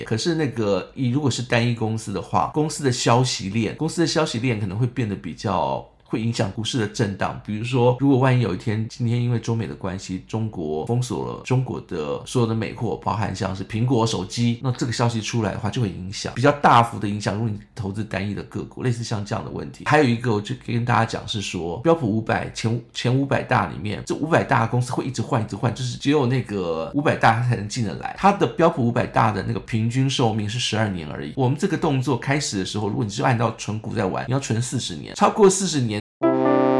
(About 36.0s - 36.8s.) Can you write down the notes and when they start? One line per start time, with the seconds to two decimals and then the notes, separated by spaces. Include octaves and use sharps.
36.23 C3 E4
36.45 D4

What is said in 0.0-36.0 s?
可是那个你如果是单一公司的的话，公司的消息链，公司的消息链可能会变得比较。会影响股市的震荡，比如说，如果万一有一天，今天因为中美的关系，中国封锁了中国的所有的美货，包含像是苹果手机，那这个消息出来的话，就会影响比较大幅的影响。如果你投资单一的个股，类似像这样的问题，还有一个，我就跟大家讲是说，标普五百前前五百大里面，这五百大公司会一直换，一直换，就是只有那个五百大它才能进得来。它的标普五百大的那个平均寿命是十二年而已。我们这个动作开始的时候，如果你是按照存股在玩，你要存四十年，超过四十年。